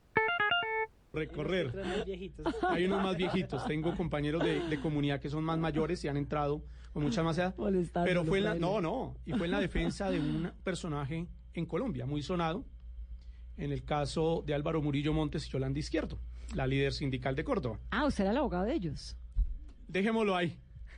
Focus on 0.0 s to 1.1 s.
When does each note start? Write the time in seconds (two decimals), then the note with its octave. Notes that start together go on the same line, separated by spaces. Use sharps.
0.17 A4
0.28 F5
0.40 G#4
0.51 F5
0.63 A4